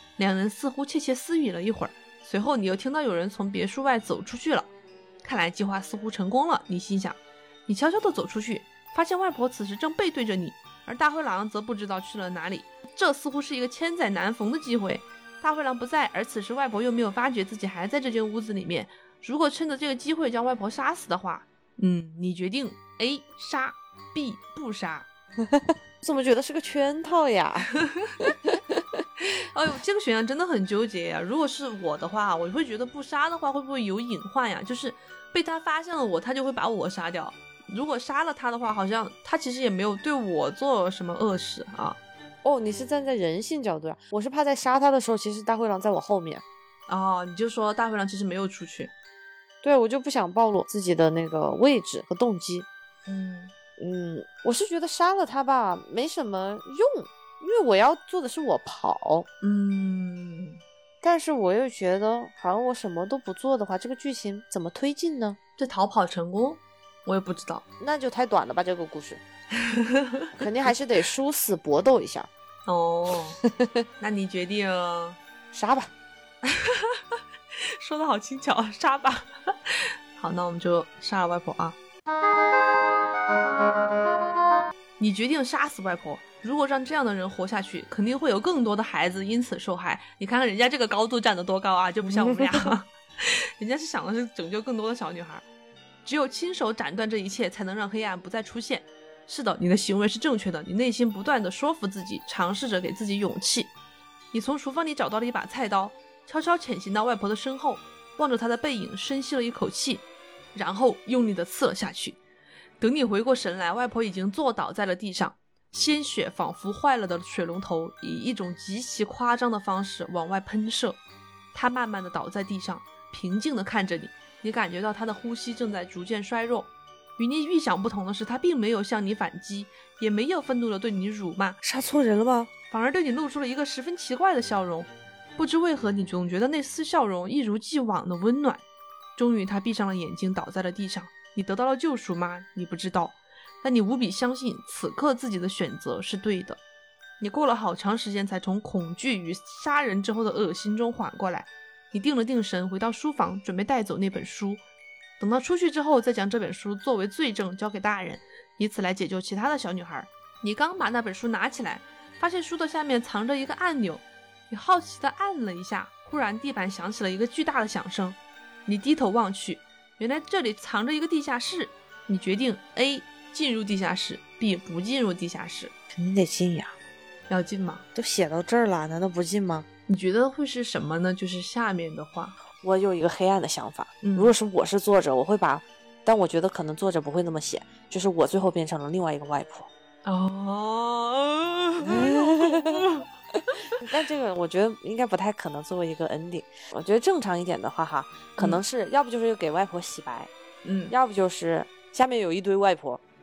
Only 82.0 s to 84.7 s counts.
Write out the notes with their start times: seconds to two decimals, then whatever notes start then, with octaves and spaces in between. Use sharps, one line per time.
82.07 D#4
82.22 G#4
82.37 D#4
82.52 C5
82.67 G#4
82.82 D#4
82.98 D#4
83.14 F#5
83.28 G#3
83.44 C#4
83.59 G#3
83.73 G#3
83.89 G#3
84.04 F4
84.20 F4
84.35 F4
84.50 D#4